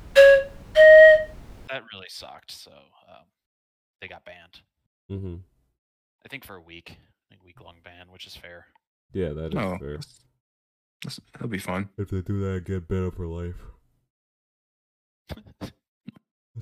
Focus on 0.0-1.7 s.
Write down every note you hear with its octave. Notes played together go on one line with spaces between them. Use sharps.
C#5
D#5